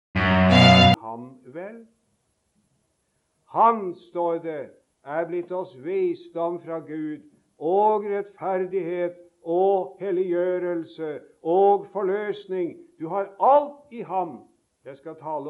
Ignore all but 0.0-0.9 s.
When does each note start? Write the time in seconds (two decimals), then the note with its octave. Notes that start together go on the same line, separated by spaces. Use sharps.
0.16 F#2
0.50 B2 F5